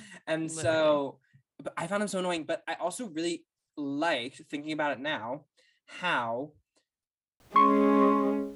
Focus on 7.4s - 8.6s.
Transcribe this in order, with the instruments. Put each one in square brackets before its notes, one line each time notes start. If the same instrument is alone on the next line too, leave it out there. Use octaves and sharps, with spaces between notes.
[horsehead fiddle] G#3 C#4 [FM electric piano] C6 C#6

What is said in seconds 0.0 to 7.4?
and so but i found him so annoying but i also really liked thinking about it now how